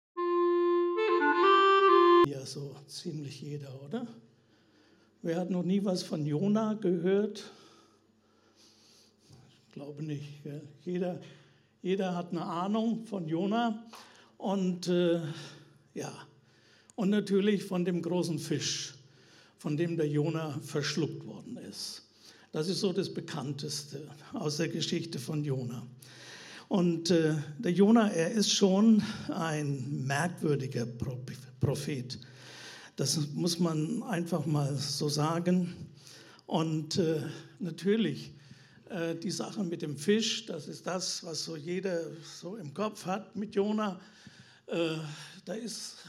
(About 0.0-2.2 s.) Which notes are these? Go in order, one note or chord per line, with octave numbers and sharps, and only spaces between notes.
F4
A4
F4
D4
F4
G4
G4
F4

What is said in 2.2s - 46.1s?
ja so ziemlich jeder, oder? Wer hat noch nie was von Jona gehört? Ich glaube nicht. Jeder, jeder hat eine Ahnung von Jona und äh, ja, und natürlich von dem großen Fisch, von dem der Jona verschluckt worden ist. Das ist so das Bekannteste aus der Geschichte von Jona. Und äh, der Jona, er ist schon ein merkwürdiger Prophet. Das muss man einfach mal so sagen. Und äh, natürlich äh, die Sache mit dem Fisch, das ist das, was so jeder so im Kopf hat mit Jona. Äh, da ist